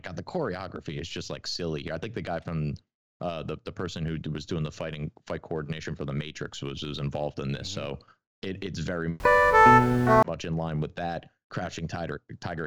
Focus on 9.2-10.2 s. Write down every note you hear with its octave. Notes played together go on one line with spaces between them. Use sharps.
B4 D5
A4
B2
A3 F#4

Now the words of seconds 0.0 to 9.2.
god, the choreography is just like silly here. I think the guy from uh, the the person who was doing the fighting fight coordination for the Matrix was was involved in this. So it, it's very